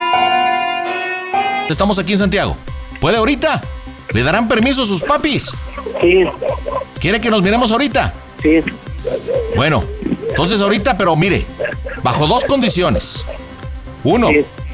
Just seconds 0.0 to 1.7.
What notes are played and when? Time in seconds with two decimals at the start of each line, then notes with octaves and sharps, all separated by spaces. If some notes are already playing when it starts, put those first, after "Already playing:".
Already playing: F4 B5
0.13 F#5
0.86 F#4
1.33 G#4 G5